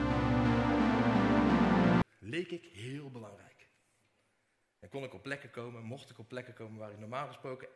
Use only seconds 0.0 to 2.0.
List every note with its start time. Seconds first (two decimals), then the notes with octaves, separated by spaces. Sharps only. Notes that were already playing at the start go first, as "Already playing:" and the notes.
Already playing: C2 A#2 C4 D4
0.10 C2 B3
0.45 A#2 A#3
0.80 C2 A3
1.14 A#2 G3
1.49 C2 F3
1.84 A#2 F3